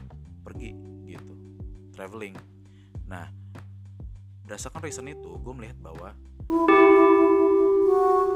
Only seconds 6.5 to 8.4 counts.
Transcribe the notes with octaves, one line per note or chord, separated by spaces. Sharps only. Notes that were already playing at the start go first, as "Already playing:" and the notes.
Already playing: E4
G4
F#4